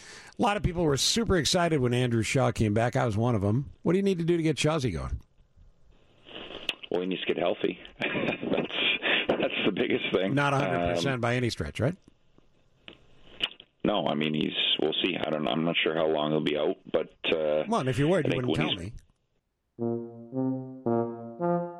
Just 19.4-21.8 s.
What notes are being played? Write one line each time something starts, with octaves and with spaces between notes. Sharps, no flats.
A#2
C3
A#2
F3